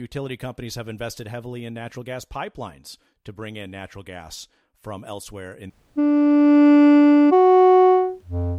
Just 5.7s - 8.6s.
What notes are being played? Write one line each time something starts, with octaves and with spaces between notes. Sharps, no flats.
D4
F#4
F2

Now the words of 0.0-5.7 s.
utility companies have invested heavily in natural gas pipelines to bring in natural gas from elsewhere in